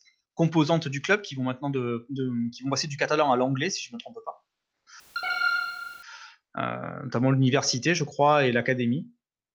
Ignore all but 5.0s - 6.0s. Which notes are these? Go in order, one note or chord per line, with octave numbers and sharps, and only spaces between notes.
F6
F#5
F6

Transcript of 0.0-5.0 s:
composantes du club qui vont maintenant de, qui vont passer du catalan à l'anglais si je me trompe pas.